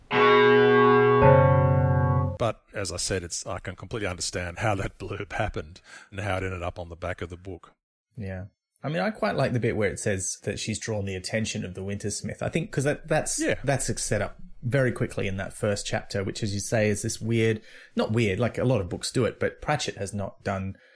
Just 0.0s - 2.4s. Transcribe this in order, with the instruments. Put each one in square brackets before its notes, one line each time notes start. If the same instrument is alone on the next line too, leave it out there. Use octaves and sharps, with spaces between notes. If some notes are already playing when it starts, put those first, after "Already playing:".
[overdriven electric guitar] B2 F#4 [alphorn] G#4
[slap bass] F#2 C#3 [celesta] C5 C#5 A5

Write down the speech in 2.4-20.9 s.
But as I said, it's, I can completely understand how that blurb happened and how it ended up on the back of the book. Yeah. I mean, I quite like the bit where it says that she's drawn the attention of the Wintersmith. I think because that, that's, yeah. that's set up very quickly in that first chapter, which as you say is this weird, not weird, like a lot of books do it, but Pratchett has not done